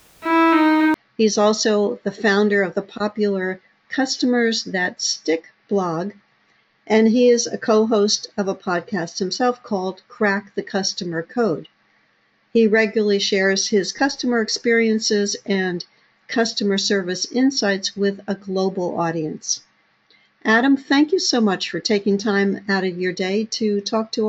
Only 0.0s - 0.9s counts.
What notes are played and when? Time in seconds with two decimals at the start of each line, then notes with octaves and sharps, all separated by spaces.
0.24 E4
0.52 D#4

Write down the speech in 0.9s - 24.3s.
He's also the founder of the popular Customers That Stick blog, and he is a co host of a podcast himself called Crack the Customer Code. He regularly shares his customer experiences and customer service insights with a global audience. Adam, thank you so much for taking time out of your day to talk to